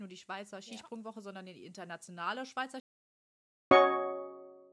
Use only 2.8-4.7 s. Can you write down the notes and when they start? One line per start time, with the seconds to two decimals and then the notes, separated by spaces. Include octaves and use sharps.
3.71 C#4 F#4 C#5 D#5 C#6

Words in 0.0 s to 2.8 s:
nur die Schweizer Skisprungwoche, ja. sondern die internationale Schweizer